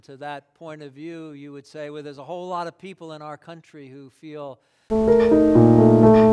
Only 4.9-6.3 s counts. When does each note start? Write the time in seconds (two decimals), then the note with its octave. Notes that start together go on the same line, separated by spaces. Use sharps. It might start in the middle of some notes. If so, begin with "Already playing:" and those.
Already playing: A3
5.08 A#4
5.31 D#4
5.55 A#2
5.78 A3
6.03 A3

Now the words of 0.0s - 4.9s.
to that point of view, you would say, well, there's a whole lot of people in our country who feel